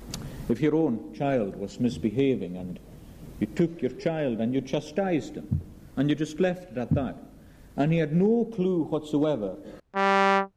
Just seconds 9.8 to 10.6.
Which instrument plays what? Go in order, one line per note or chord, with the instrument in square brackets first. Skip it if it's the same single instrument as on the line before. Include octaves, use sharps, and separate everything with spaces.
[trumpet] G3